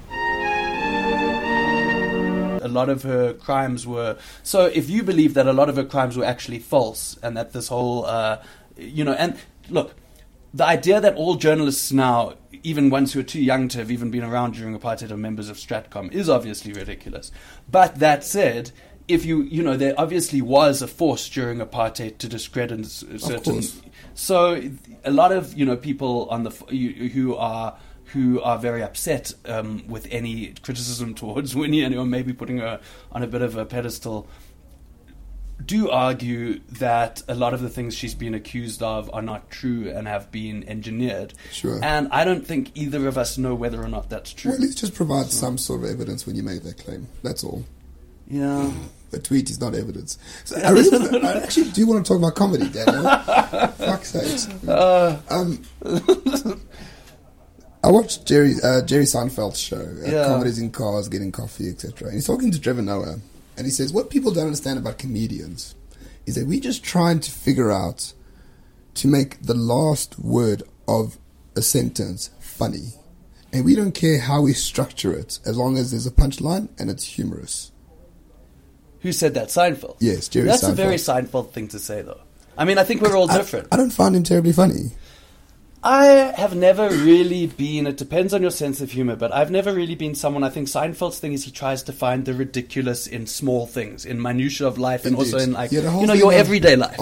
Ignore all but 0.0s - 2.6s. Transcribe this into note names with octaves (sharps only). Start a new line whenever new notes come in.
F3 G#3 C4 A#5
G#5
D#3 G3 A#3 D4 A5
D#3 F#3 A#3 D4 A#5
F#3 A#3 D4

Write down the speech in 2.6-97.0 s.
A lot of her crimes were so. If you believe that a lot of her crimes were actually false and that this whole uh, you know and look. The idea that all journalists now, even ones who are too young to have even been around during apartheid, are members of Stratcom is obviously ridiculous. But that said, if you you know there obviously was a force during apartheid to discredit certain so a lot of you know people on the who are who are very upset um, with any criticism towards Winnie and who are maybe putting her on a bit of a pedestal do argue that a lot of the things she's been accused of are not true and have been engineered. Sure. And I don't think either of us know whether or not that's true. Well, at least just provide some sort of evidence when you make that claim. That's all. yeah. A tweet is not evidence. So I, really, I actually do want to talk about comedy, Daniel. Fuck's sakes. Um, I watched Jerry uh, Jerry Seinfeld's show, uh, Yeah. comedies in cars, getting coffee, etc. And he's talking to Trevor Noah, and he says, "What people don't understand about comedians is that we're just trying to figure out to make the last word of a sentence funny, and we don't care how we structure it, as long as there's a punchline and it's humorous." Who said that? Seinfeld. Yes, Jerry That's a very Seinfeld thing to say, though. I mean, I think we're all I- different. I, don't find him terribly funny. I have never really been. It depends on your sense of humor, but I've never really been someone. I think Seinfeld's thing is he tries to find the ridiculous in small things, in minutia of life, and Indeed. also in like Yeah, you know your on- everyday life.